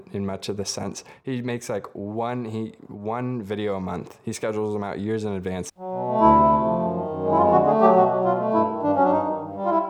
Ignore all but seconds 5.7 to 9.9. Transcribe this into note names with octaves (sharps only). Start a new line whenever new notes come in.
F#3
B2
A3
D2 E4
C3
A3
F3
F#2
D#3
F#2
G#3
E4
F2 F4
D3 F#4
A3 G#4
F#3 G4
B2 F#4
F#3
B2 F4
A3
G2 E4
D#3
G2 D4
F#3 C#4
D4
G2 D#4
D#3
G2
G3
F4
E4